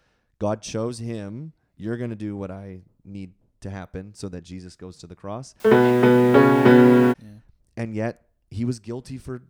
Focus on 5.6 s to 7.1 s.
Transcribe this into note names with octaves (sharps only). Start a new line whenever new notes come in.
A3
B2 B3
B2 B3
C#3 C#4
B2 B3